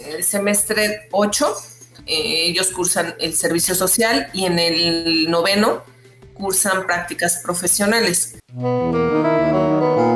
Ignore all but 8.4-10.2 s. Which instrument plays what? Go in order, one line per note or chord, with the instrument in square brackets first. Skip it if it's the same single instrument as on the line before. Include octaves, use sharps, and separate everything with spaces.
[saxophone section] B2
B3
E2
A#3
D#3
E4
D#2
F#3
D#3
B3
A#2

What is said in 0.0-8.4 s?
semestre ocho, eh, ellos cursan el servicio social y en el noveno cursan prácticas profesionales.